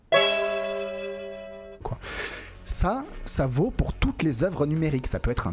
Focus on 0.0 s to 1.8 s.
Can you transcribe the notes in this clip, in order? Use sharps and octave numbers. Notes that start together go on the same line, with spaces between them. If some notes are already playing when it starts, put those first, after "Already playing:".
G3 C#5 E5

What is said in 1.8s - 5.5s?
quoi. Ça, ça vaut pour toutes les œuvres numériques. Ça peut être un